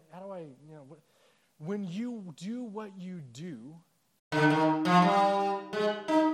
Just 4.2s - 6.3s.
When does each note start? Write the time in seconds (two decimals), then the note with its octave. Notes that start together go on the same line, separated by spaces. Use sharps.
4.32 D3
4.50 D#3
4.85 F3
5.02 G3
5.73 G#3
6.08 D#4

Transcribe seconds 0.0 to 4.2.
how do I, you know, what, when you do what you do